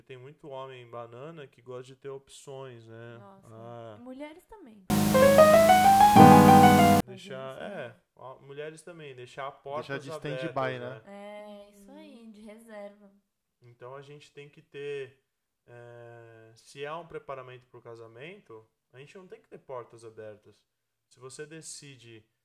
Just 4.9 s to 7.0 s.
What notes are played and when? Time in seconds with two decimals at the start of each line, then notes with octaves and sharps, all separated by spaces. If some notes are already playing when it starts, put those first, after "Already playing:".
Already playing: G#2 D#3 F#3
5.14 C5
5.22 C#5
5.38 D#5
5.54 E5
5.69 F#5
5.84 G5
6.00 G#5
6.16 G2 D#3 G#3 B3 G5
6.31 G#5
6.48 G5
6.63 F#5
6.79 F5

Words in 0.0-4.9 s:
Porque tem muito homem banana que gosta de ter opções, né? Nossa. Ah, mulheres também.